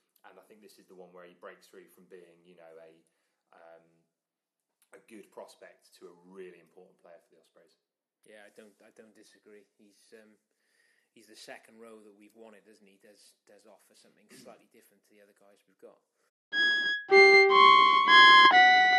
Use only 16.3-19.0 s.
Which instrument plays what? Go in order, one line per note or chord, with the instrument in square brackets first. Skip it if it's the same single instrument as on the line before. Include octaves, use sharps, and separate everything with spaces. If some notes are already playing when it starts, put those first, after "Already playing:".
[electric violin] G#6
G4 C7
C6 C#6
C6 G#6
F#5 B6